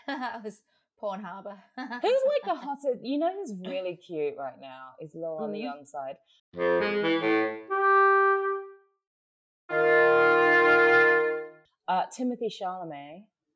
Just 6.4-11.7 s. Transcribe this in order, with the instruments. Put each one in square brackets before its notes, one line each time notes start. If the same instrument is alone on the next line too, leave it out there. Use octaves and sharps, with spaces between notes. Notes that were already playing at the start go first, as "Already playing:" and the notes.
[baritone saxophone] F2
G#3
E3
A2
[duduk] G4
[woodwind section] D#3 F4